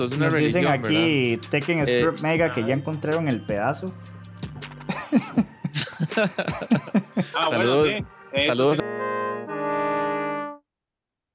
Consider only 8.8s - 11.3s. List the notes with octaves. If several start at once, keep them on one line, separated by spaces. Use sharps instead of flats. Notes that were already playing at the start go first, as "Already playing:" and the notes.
Already playing: A#2 G#3
C5
D#3 G#3 D4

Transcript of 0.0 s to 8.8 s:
es una nos dicen religión, ¿verdad? aquí Tekken Eh, Scrub Mega que ya encontraron el pedazo. Ah, Saludos-. Eh, Saludos